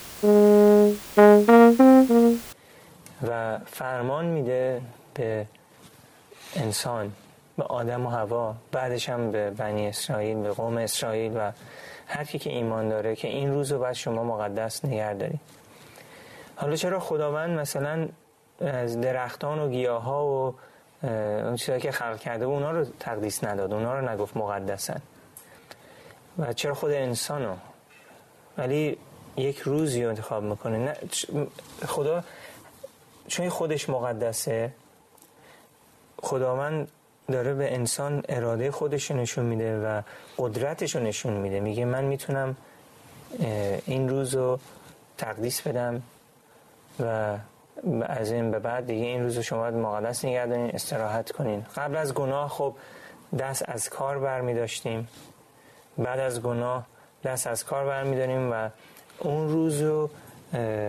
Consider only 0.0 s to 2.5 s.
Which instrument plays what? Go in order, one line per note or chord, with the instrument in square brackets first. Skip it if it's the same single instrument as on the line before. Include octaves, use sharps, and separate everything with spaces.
[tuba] G#3
G#3
A#3
C4
A#3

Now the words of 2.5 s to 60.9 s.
و فرمان میده به انسان به آدم و هوا بعدش هم به بنی اسرائیل به قوم اسرائیل و هر کی که ایمان داره که این روز رو باید شما مقدس نگه دارید. حالا چرا خداوند مثلا از درختان و گیاه ها و اون چیزایی که خلق کرده و اونا رو تقدیس نداد اونا رو نگفت مقدسن و چرا خود انسان رو ولی یک روزی رو انتخاب می‌کنه. نه خدا چون خودش مقدسه خداوند داره به انسان اراده خودش نشون میده و قدرتش رو نشون میده. میگه من می‌تونم این روز رو تقدیس بدم. و از این به بعد دیگه این روز شما باید مقدس نگردانین استراحت کنین. قبل از گناه خب دست از کار برمی داشتیم بعد از گناه دست از کار برمی داریم و اون روز رو